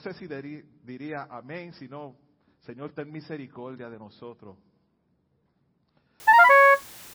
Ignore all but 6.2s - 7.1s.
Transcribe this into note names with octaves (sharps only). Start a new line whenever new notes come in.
A5
A#5
F5
B5
C#5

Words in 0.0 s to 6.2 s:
sé si diría, diría amén, sino, Señor, ten misericordia de nosotros.